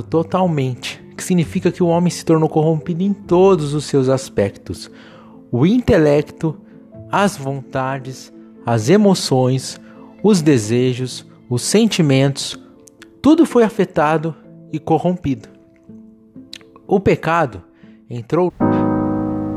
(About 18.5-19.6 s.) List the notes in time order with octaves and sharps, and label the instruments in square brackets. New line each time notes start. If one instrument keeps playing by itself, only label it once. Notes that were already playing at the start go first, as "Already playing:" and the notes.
[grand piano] G#2 D#3 F#3 B3 D#4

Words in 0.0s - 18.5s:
totalmente que significa que o homem se tornou corrompido em todos os seus aspectos: o intelecto, as vontades, as emoções, os desejos, os sentimentos, tudo foi afetado e corrompido. O pecado entrou